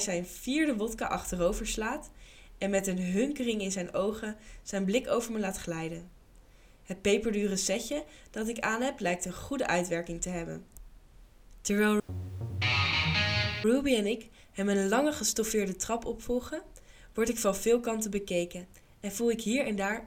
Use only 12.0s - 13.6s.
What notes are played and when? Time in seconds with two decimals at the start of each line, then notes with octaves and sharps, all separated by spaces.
12.09 F#2
12.41 A#2
12.50 F#2
12.62 G#2 B2
12.72 F#2 C#3
12.94 E2 D#3
13.14 F#2 G#3
13.26 G#2
13.36 A#2